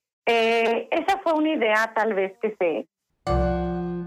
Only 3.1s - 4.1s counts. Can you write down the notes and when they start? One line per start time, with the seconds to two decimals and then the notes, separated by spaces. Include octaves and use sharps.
3.27 C2 F3 D5 F#5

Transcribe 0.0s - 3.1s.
Eh, esa fue una idea tal vez que se